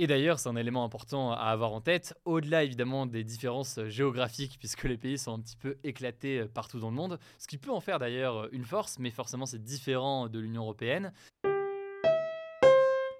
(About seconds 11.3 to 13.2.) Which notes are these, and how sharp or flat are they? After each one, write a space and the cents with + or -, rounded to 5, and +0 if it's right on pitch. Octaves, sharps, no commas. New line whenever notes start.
G4 +15
E5 -30
C5 +20